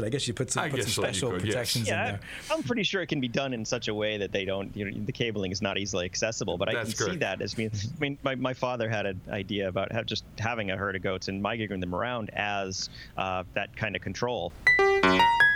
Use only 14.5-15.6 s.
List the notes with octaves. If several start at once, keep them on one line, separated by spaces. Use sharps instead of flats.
B6
G4
F#2
A#5
G#6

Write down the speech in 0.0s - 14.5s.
I guess you put some, put some special could, protections yes. yeah, in there. I'm pretty sure it can be done in such a way that they don't. You know, the cabling is not easily accessible. But I that's can correct. see that as I mean, I mean, my, my father had an idea about just having a herd of goats and migrating them around as uh, that kind of control